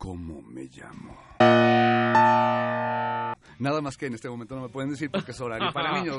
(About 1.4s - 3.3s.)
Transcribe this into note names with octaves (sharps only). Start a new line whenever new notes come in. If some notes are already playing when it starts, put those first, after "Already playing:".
Already playing: A#2 D#5 F#5
A5